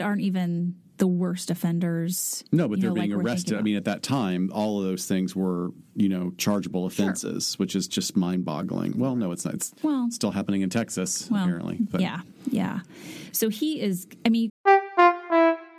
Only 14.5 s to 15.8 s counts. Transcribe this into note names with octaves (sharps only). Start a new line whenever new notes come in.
G4
F4
E4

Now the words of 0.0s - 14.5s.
aren't even the worst offenders. No, but they're know, being like arrested. I mean, at that time, all of those things were, you know, chargeable offenses, which is just mind-boggling. Well, no, it's not. It's Well- still happening in Texas, Well, apparently. But yeah, yeah. So he is. I mean, you